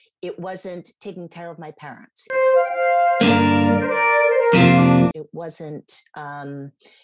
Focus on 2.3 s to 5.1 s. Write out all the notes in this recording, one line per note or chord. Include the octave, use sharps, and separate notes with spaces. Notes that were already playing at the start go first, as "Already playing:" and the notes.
Already playing: C5
F5
G5
C5 F5
G2 D3 A#3 A#4 D5
C5
A#4 D5
A#4
C5
A#4
F2 C3 F3 A#3 F4
D4